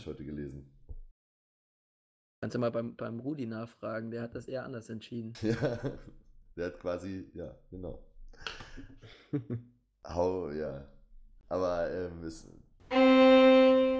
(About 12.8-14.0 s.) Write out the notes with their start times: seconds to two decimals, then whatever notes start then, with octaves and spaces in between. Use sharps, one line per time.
12.91 C4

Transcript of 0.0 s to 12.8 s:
ich heute gelesen. Kannst du mal beim, beim Rudi nachfragen, der hat das eher anders entschieden. Ja, der hat quasi, ja, genau. Hau, ja. Aber, ähm, ist,